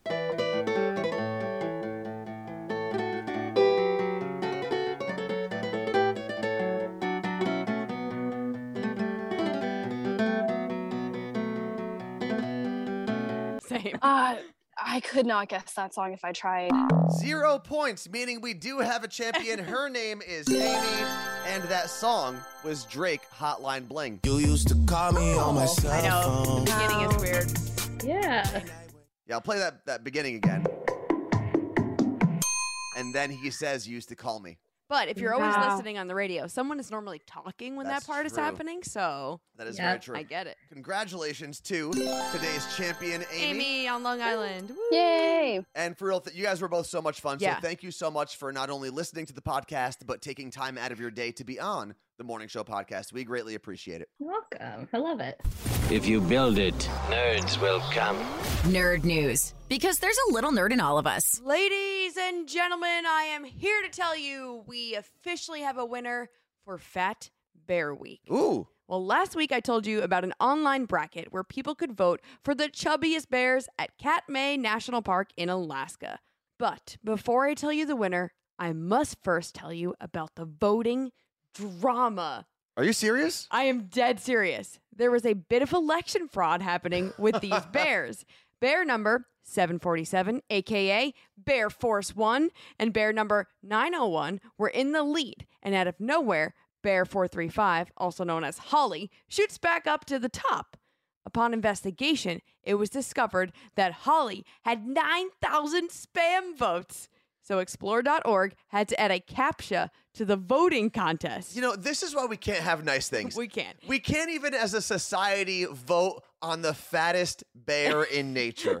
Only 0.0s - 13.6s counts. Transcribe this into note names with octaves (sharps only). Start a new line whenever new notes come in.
E5
E3 B4 D5
E3
B4 D5
A2
A4 C#5
G3
E3 C#5
B4
A4 C#5
A2
G3
E3
A2
A2
A2
E3
A2 A4 C#5
A2 G4
F#4 A4
A2
D4 F#4
A2
F#3 G4 B4
F#3
F#3
C#3
C#3 F#4 A4
C#5
C#3 B4
F#4 A4
C#3
C#5
F#3 D5
A4 C#5
F#3 A4 C#5
A2 B4 D5
B4
A2 A4 C#5
A4
A2 G4 B4
A2 C#5
D5
A2
A4 C#5
F#3
F#3
F#3 D4 F#4
F#3 D4 F#4
F#4
B2 C#4 E4
B2 A3 C#4
F#3 B3
B2
B2
B2
G3 B3
A3
G3 A3
G3
F#4
G3 E4
D4
C#4
G3 B3
B2
B3
G3
A3
G3
F#3 B3
F#3
B2 B3
B2 B3
F#3 A3
F#3
F#3
B2
B2 B3
A3
B2 B3
G3
G3
B2 A3 C#4
B2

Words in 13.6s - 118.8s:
Same. uh, I could not guess that song if I tried. Zero points, meaning we do have a champion. Her name is Amy, and that song was Drake Hotline Bling. You used to call me on my cell I know. phone. The beginning is weird. Yeah. Yeah, I'll play that, that beginning again. And then he says, "You used to call me." But if you're always Wow. listening on the radio, someone is normally talking when That's that part is happening. So That is Yeah, very true. I get it. Congratulations to today's champion, Amy. Amy on Long Island. Woo. Yay! And for real, th- you guys were both so much fun. Yeah. So thank you so much for not only listening to the podcast, but taking time out of your day to be on the Morning Show podcast. We greatly appreciate it. You're welcome. I love it. If you build it, nerds will come. Nerd news. Because there's a little nerd in all of us. Ladies and gentlemen, I am here to tell you we officially have a winner for Fat Bear Week. Ooh. Well, last week I told you about an online bracket where people could vote for the chubbiest bears at Katmai National Park in Alaska. But before I tell you the winner, I must first tell you about the voting drama. Are you serious? I am dead serious. There was a bit of election fraud happening with these bears. Bear number 747, aka Bear Force 1, and bear number 901 were in the lead. And out of nowhere, Bear 435, also known as Holly, shoots back up to the top. Upon investigation, it was discovered that Holly had 9,000 spam votes. So explore.org had to add a CAPTCHA to the voting contest. You know, this is why we can't have nice things. We can't. We can't even as a society vote on the fattest bear in nature.